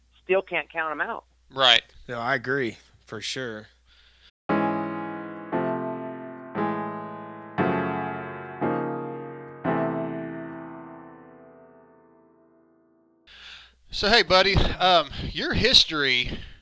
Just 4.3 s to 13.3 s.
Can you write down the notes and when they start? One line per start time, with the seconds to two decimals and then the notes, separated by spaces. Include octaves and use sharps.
4.49 G#2 E3 G#3 C#4
5.52 C3 F3 A3
6.55 A2 E3 G#3
7.58 F#2 C#3 F3 A3
8.61 C#3 F3 A#3 D#4
9.64 E2 C3 E3 A3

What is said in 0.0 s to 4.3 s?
still can't count him out. Right. No, I agree for sure.